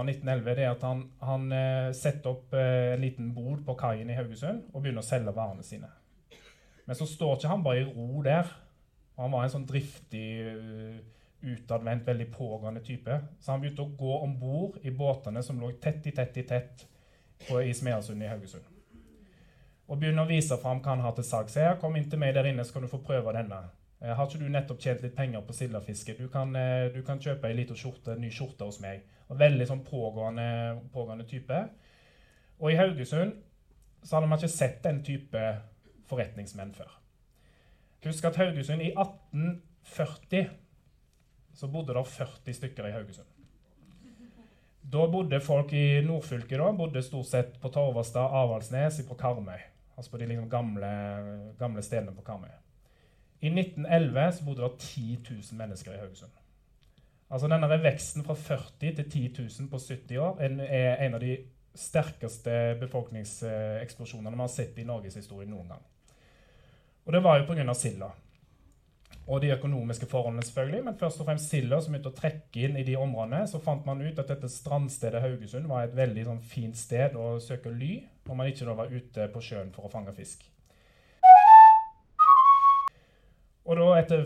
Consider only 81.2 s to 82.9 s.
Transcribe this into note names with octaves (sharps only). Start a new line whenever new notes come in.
F#5
G#5
A5
D#6
C#6
C6
C#6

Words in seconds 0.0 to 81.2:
1911, det er at han, han eh, setter opp eh, en liten bod på kaien i Haugesund og begynner å selge varene sine. Men så står ikke han bare i ro der. Han var en sånn driftig, uh, utadvendt, veldig pågående type. Så han begynte å gå om bord i båtene som lå tett i tett i tett på, i Smeasund i Haugesund. Og begynne å vise fram hva han har til salgs. Kom inn til meg der inne, så kan du få prøve denne. Eh, har ikke du nettopp tjent litt penger på sildefiske? Du, kan, eh, du kan kjøpe ei lita skjorte, ny skjorte hos meg. Og veldig sånn pågående, pågående, type. Og i Haugesund så hadde man ikke sett den type forretningsmenn før. Husk at Haugesund i 1840 så bodde det 40 stykker i Haugesund. Da bodde folk i nordfylket da, bodde stort sett på Torvastad, Avaldsnes, på Karmøy. Altså på de liksom gamle, gamle stedene på Karmøy. I 1911 så bodde det 10 000 mennesker i Haugesund. Altså denne Veksten fra 40 til 10 000 på 70 år er en av de sterkeste befolkningseksplosjonene vi har sett i Norges historie noen gang. Og Det var jo pga. silda. Og de økonomiske forholdene, selvfølgelig, men først og fremst silda som begynte å trekke inn i de områdene. Så fant man ut at dette strandstedet Haugesund var et veldig sånn, fint sted å søke ly når man ikke da var ute på sjøen for å fange fisk.